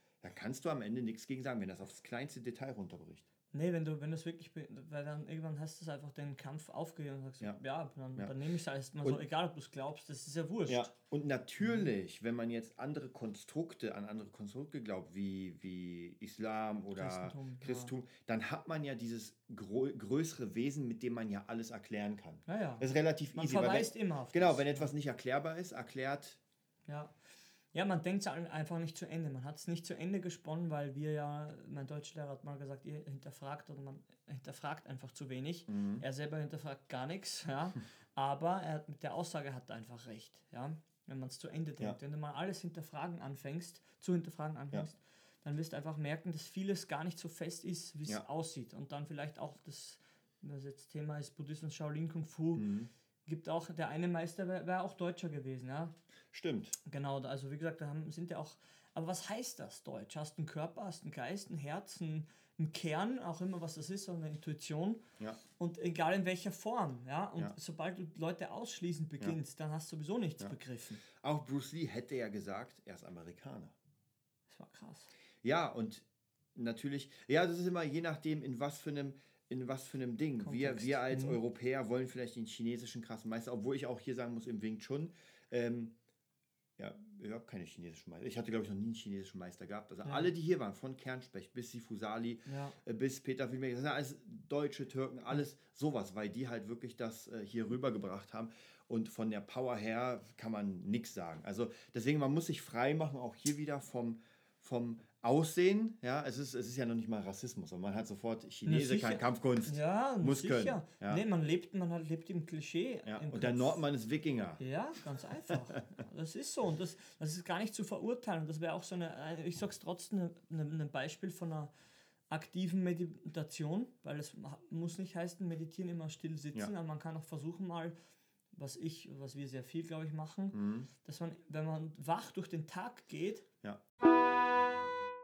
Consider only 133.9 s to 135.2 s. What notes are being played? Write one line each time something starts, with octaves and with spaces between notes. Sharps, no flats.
B3 E4 G4 B4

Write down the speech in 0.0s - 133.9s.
Da kannst du am Ende nichts gegen sagen, wenn das aufs kleinste Detail runterbricht. Nee, wenn du, wenn du es wirklich, weil dann irgendwann hast du es einfach den Kampf aufgegeben und sagst, ja, Ja. dann, Ja. dann nehme ich es erstmal so, egal ob du es glaubst, das ist ja wurscht. Ja, und natürlich, wenn man jetzt andere Konstrukte an andere Konstrukte glaubt, wie, wie Islam oder Christentum, Christentum, dann hat man ja dieses grö größere Wesen, mit dem man ja alles erklären kann. Ja, ja. Das ist relativ Man easy. weil verweist wenn, immer auf Genau, wenn etwas nicht erklärbar ist, erklärt Ja. Ja, man denkt es einfach nicht zu Ende. Man hat es nicht zu Ende gesponnen, weil wir ja, mein Deutschlehrer hat mal gesagt, ihr hinterfragt oder man hinterfragt einfach zu wenig. Mhm. Er selber hinterfragt gar nichts, ja. Aber er hat, mit der Aussage hat er einfach recht, ja. Wenn man es zu Ende denkt. Ja. Wenn du mal alles hinterfragen anfängst, zu hinterfragen anfängst, ja. dann wirst du einfach merken, dass vieles gar nicht so fest ist, wie es ja. aussieht. Und dann vielleicht auch das, das jetzt Thema ist Buddhismus, Shaolin, Kung Fu. Mhm gibt auch, der eine Meister wäre wär auch Deutscher gewesen, ja. Stimmt. Genau, also wie gesagt, da haben, sind ja auch, aber was heißt das Deutsch? Hast einen Körper, hast einen Geist, ein Herz, einen, einen Kern, auch immer was das ist, so eine Intuition. Ja. Und egal in welcher Form, ja. Und ja. sobald du Leute ausschließend beginnst, ja. dann hast du sowieso nichts begriffen. Auch Bruce Lee hätte ja gesagt, er ist Amerikaner. Das war krass. Ja, und natürlich, ja, das ist immer je nachdem, in was für einem in was für einem Ding. Wir, wir als mhm. Europäer wollen vielleicht den chinesischen krassen Meister, obwohl ich auch hier sagen muss, im Wing Chun, ähm, ja, ich habe keine chinesischen Meister. Ich hatte, glaube ich, noch nie einen chinesischen Meister gehabt. Also ja. alle, die hier waren, von Kernspecht bis Sifusali, ja. äh, bis Peter Wilmeck, das sind alles deutsche Türken, alles sowas, weil die halt wirklich das äh, hier rübergebracht haben. Und von der Power her kann man nichts sagen. Also deswegen, man muss sich frei machen, auch hier wieder vom, vom Aussehen, ja, es ist, es ist ja noch nicht mal Rassismus, aber man hat sofort Chinese, kann Kampfkunst, ja, muss sicher. können. Ja. Nee, man lebt, man hat, lebt im Klischee. Ja. Im und Kopf. der Nordmann ist Wikinger. Ja, ganz einfach. das ist so und das, das ist gar nicht zu verurteilen. Das wäre auch so eine, ich sag's trotzdem, ein Beispiel von einer aktiven Meditation, weil es muss nicht heißen, meditieren immer still sitzen, ja. aber man kann auch versuchen mal was ich, was wir sehr viel, glaube ich, machen, mhm. dass man, wenn man wach durch den Tag geht, ja.